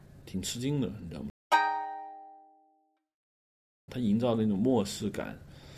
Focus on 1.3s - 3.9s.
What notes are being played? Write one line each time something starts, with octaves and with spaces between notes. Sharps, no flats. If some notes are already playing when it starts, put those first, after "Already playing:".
D#4 G#4 G5 A#5